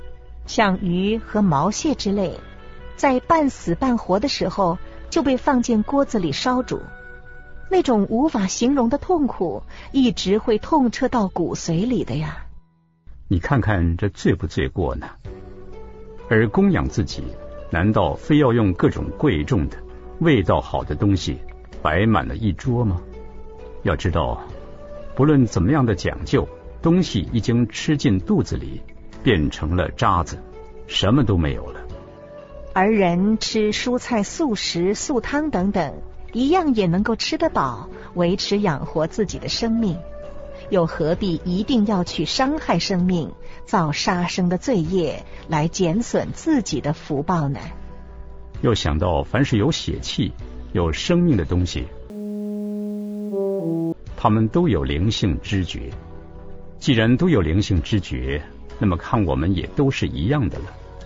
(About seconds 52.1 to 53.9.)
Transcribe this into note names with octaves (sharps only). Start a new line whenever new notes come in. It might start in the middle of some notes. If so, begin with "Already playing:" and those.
Already playing: G#3
G3
E3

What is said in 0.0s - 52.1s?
像鱼和毛蟹之类，在半死半活的时候就被放进锅子里烧煮，那种无法形容的痛苦，一直会痛彻到骨髓里的呀。你看看这罪不罪过呢？而供养自己，难道非要用各种贵重的、味道好的东西摆满了一桌吗？要知道。不论怎么样的讲究，东西已经吃进肚子里，变成了渣子，什么都没有了。而人吃蔬菜、素食、素汤等等，一样也能够吃得饱，维持养活自己的生命，又何必一定要去伤害生命，造杀生的罪业，来减损自己的福报呢？又想到，凡是有血气、有生命的东西，